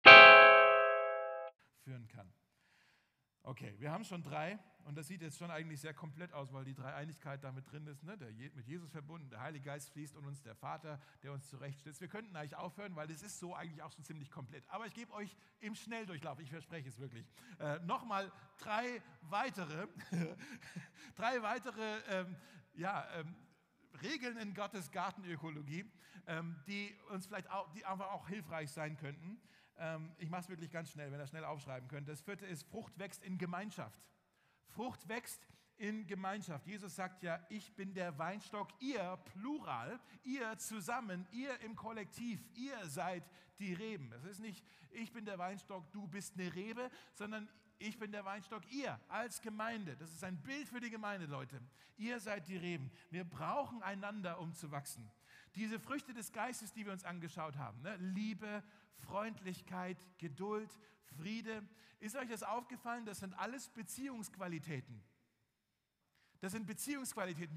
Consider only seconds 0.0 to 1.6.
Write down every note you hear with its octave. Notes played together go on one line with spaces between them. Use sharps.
G#4 C5 C#5 E5 G5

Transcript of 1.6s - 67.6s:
führen kann. Okay, wir haben schon drei und das sieht jetzt schon eigentlich sehr komplett aus, weil die Dreieinigkeit da mit drin ist, ne? der mit Jesus verbunden, der Heilige Geist fließt und uns der Vater, der uns zurechtstützt. Wir könnten eigentlich aufhören, weil das ist so eigentlich auch schon ziemlich komplett. Aber ich gebe euch im Schnelldurchlauf, ich verspreche es wirklich, äh, nochmal drei weitere, drei weitere ähm, ja, ähm, Regeln in Gottes Gartenökologie, ähm, die uns vielleicht auch, die einfach auch hilfreich sein könnten. Ähm, ich mache es wirklich ganz schnell, wenn ihr schnell aufschreiben könnt. Das vierte ist, Frucht wächst in Gemeinschaft. Frucht wächst in Gemeinschaft. Jesus sagt ja, ich bin der Weinstock, ihr plural, ihr zusammen, ihr im Kollektiv, ihr seid die Reben. Es ist nicht, ich bin der Weinstock, du bist eine Rebe, sondern ich bin der Weinstock, ihr als Gemeinde. Das ist ein Bild für die Gemeinde, Leute. Ihr seid die Reben. Wir brauchen einander, um zu wachsen. Diese Früchte des Geistes, die wir uns angeschaut haben, ne? Liebe, Freundlichkeit, Geduld, Friede, ist euch das aufgefallen? Das sind alles Beziehungsqualitäten. Das sind Beziehungsqualitäten.